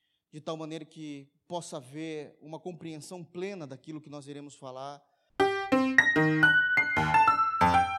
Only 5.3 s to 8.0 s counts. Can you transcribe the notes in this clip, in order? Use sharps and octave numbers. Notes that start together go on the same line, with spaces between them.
G4
C4
A#6
D#3
F#6
C7
D#2
A5
E6
F2
G5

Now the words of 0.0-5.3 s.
de tal maneira que possa haver uma compreensão plena daquilo que nós iremos falar,